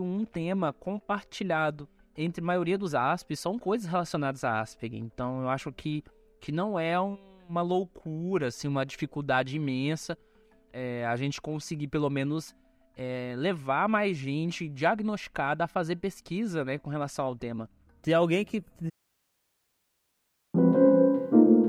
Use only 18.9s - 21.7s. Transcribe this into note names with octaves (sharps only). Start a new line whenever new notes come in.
F3 G#3 C4 F#4 B4
C#4 B4 C5
A3 A#3 D#4 F4 A4